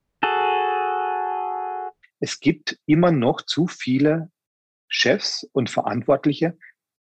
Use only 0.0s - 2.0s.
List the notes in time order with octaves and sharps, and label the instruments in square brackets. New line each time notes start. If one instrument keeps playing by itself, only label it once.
[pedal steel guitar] F#4 G#4 A4